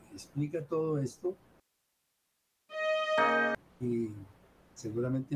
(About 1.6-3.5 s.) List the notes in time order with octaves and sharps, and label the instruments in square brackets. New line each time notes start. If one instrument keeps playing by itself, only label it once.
[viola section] D#5
[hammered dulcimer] C#3 A#3 D#4